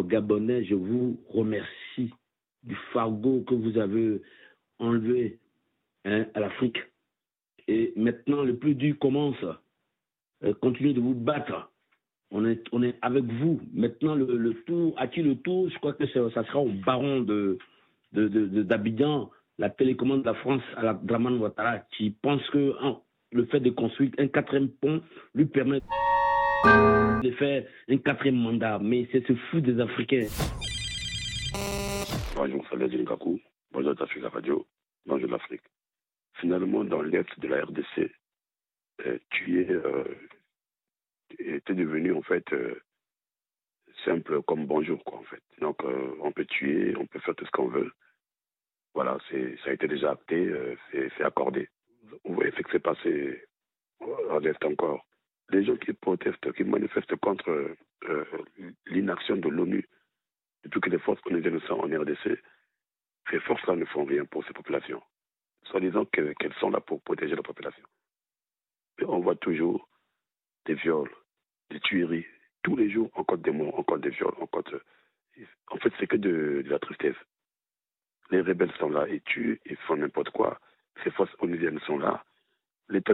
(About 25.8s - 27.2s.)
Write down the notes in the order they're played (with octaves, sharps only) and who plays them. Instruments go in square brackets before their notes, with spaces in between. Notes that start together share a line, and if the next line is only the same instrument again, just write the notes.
[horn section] C#5 A5 A#5
[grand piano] D#2 A2 B3 [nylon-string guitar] A3 G#4 [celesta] D6 G6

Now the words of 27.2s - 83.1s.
de faire un quatrième mandat. Mais c'est ce fou des Africains. Bonjour, salut Kakou. Bonjour, Africa Radio. Bonjour, l'Afrique. Finalement, dans l'est de la RDC, euh, tu es, euh, devenu en fait euh, simple comme bonjour, quoi, en fait. Donc, euh, on peut tuer, on peut faire tout ce qu'on veut. Voilà, ça a été déjà acté, c'est accordé. Vous voyez ce qui s'est passé en Est encore. Les gens qui protestent, qui manifestent contre euh, l'inaction de l'ONU depuis que les forces onusiennes sont en RDC, ces forces-là ne font rien pour ces populations, soit disant qu'elles sont là pour protéger la population. Et on voit toujours des viols, des tueries, tous les jours, encore des morts, encore des viols, encore. En fait, c'est que de, de, la tristesse. Les rebelles sont là, ils tuent, ils font n'importe quoi. Ces forces onusiennes sont là. L'état